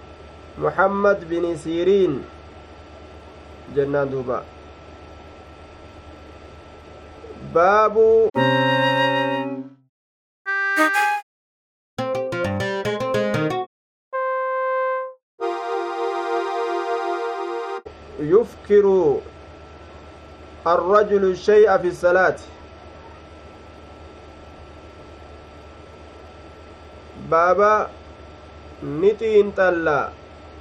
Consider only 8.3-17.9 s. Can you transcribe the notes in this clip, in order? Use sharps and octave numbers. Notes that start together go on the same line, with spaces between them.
C3 C#4 C5 A#5
G4
D#4
G#5
C4
G4
F3
G2
G3
G#3
C4
G#3
D#3
F#4
C5
F4 G4 A#4 F5 G5 D#6